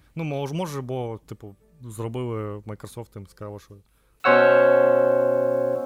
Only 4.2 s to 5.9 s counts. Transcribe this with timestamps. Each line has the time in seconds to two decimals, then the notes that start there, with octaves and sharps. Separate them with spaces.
4.24 B2 C#4 C5 C#5 F#5 E6